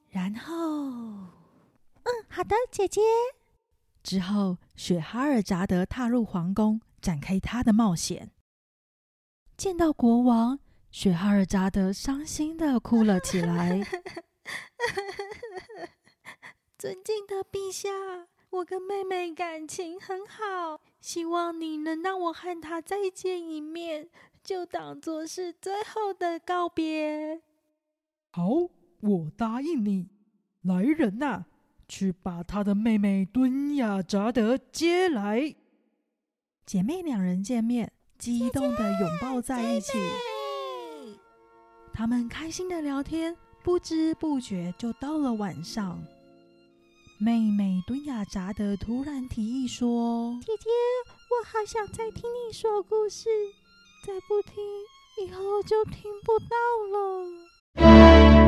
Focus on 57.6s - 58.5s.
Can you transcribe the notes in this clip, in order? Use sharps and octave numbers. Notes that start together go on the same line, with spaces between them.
D2 D3 A3 E4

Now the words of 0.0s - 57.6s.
然后，嗯，好的，姐姐。之后，雪哈尔扎德踏入皇宫，展开他的冒险。见到国王，雪哈尔扎德伤心的哭了起来。尊敬的陛下，我跟妹妹感情很好，希望你能让我和她再见一面，就当做是最后的告别。好，我答应你。来人呐，去把她的妹妹敦雅扎德接来。姐妹两人见面，激动的拥抱在一起。他们开心的聊天。不知不觉就到了晚上，妹妹敦雅扎德突然提议说：“姐姐，我好想再听你说故事，再不听以后就听不到了。”